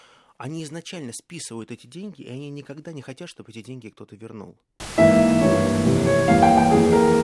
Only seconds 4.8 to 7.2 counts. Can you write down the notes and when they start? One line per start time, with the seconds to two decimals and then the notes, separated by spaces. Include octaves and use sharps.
4.98 G#2 E3 A#3 E5
5.41 G2 E3 A#3 C#5
5.85 F2 C3 E3
6.06 C#5
6.28 E2 E3 G3 A#3 F5
6.42 G5
6.57 G5
6.71 F2 E3 A#3 G#4
6.93 A#4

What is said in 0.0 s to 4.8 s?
они изначально списывают эти деньги, и они никогда не хотят, чтобы эти деньги кто-то вернул.